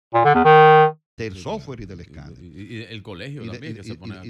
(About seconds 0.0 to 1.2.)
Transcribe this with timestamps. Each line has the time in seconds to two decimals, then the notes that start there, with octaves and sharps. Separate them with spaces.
0.14 A#2
0.24 D3
0.35 E2
0.45 D#3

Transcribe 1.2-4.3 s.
Del sí, software y del escáner. Y, y- y el colegio Y de- también, y- que y- se pone de y